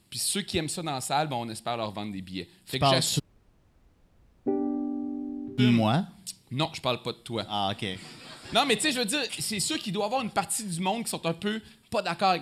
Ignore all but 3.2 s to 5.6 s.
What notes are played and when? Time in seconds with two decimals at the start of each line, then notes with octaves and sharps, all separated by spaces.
4.46 B3 D4 G4